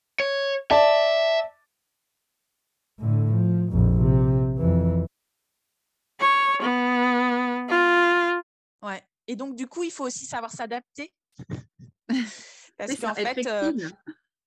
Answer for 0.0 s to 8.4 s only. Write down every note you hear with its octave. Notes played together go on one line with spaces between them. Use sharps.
C#5
D5 E5 A5
A2 D3
F3
A#1 F2
C3
F2 E3
C#5
B3
F4